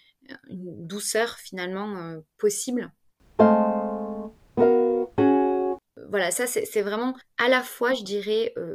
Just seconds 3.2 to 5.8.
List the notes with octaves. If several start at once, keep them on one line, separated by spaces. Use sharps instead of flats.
G#3 A3 C4 C5 D#5 F5
B3 F#4 A#4 F5
C#4 F#4 G#4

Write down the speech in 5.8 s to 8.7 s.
Voilà, ça c'est vraiment à la fois, je dirais,